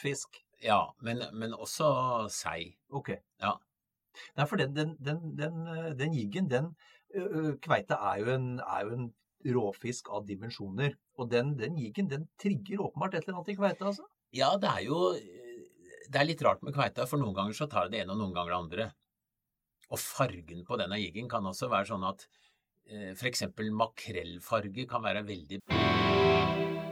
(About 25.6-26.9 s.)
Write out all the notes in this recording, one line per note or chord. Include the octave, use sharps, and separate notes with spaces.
F1 F2 A2 D3 G3 C4 E4 F#4
E3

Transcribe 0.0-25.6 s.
fisk. ja, men, men også sei. Ok. Ja. Nei, for den, den, den, den, den jiggen, den Kveite er jo, en, er jo en råfisk av dimensjoner. Og den, den jiggen, den trigger åpenbart et eller annet i kveita, altså. Ja, det er jo Det er litt rart med kveita, for noen ganger så tar det det ene, og noen ganger det andre. Og fargen på denne jiggen kan også være sånn at f.eks. for eksempel makrellfarge kan være veldig